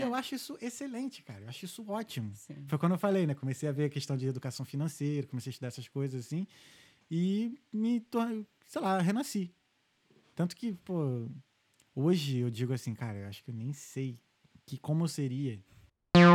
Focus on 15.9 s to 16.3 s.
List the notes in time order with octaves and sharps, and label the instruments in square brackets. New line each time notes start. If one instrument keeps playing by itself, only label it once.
[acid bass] F3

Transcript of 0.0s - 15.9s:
E eu acho isso excelente, cara. Eu acho isso ótimo. Sim. Foi quando eu falei, né? Comecei a ver a questão de educação financeira, comecei a estudar essas coisas assim. E me tornei, sei lá, renasci. Tanto que, pô, hoje eu digo assim, cara, eu acho que eu nem sei que como eu seria